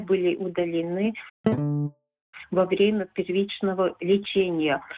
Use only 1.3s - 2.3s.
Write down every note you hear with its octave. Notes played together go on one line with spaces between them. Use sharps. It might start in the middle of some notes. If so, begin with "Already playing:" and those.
A3
B2
D3